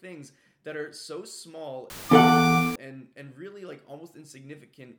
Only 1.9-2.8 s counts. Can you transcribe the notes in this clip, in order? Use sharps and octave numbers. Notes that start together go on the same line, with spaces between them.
E2 B3 A4 F#5 D6